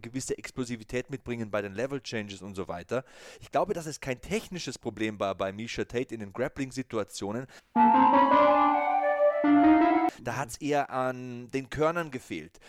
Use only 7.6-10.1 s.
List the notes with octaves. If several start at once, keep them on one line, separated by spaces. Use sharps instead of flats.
A#3 A5
C4 A#5
B5
C#4
B5
D4 C6
G#5
G5
F#5
G5
D5
D5
E5
D4 F5
D#4
E4
F#5